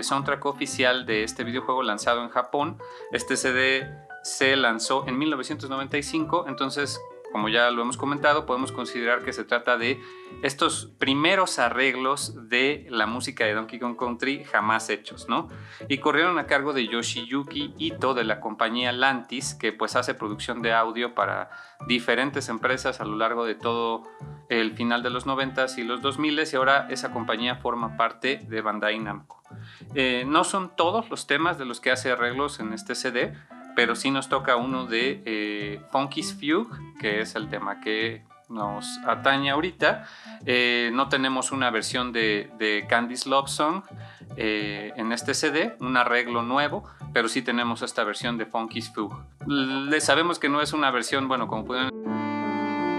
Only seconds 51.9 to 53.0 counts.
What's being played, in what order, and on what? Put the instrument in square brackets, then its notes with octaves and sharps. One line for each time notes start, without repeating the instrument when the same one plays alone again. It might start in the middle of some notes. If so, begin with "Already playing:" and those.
Already playing: [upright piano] A3
[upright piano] A2 [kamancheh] D4
[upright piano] G#3
F3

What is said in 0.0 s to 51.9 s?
soundtrack oficial de este videojuego lanzado en Japón. Este CD se lanzó en 1995, entonces como ya lo hemos comentado, podemos considerar que se trata de estos primeros arreglos de la música de Donkey Kong Country jamás hechos, ¿no? Y corrieron a cargo de Yoshiyuki Ito de la compañía Lantis, que pues hace producción de audio para diferentes empresas a lo largo de todo el final de los 90s y los 2000s y ahora esa compañía forma parte de Bandai Namco. Eh, no son todos los temas de los que hace arreglos en este CD, pero sí nos toca uno de eh, Funky's Fugue, que es el tema que nos atañe ahorita. Eh, no tenemos una versión de, de Candy's Love Song eh, en este CD, un arreglo nuevo, pero sí tenemos esta versión de Funky's Fugue. Le sabemos que no es una versión, bueno, como pueden